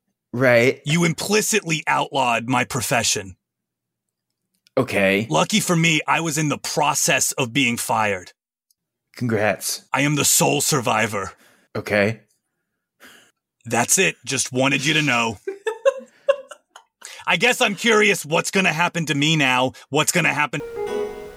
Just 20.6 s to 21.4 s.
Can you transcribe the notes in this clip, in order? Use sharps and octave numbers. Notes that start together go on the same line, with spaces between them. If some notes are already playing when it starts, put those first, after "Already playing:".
Already playing: A#4
G#4
G#3 B3 F#4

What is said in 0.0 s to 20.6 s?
Right. you implicitly outlawed my profession. Okay. Lucky for me, I was in the process of being fired. Congrats. I am the sole survivor. Okay. That's it. Just wanted you to know. I guess I'm curious what's going to happen to me now, what's going to happen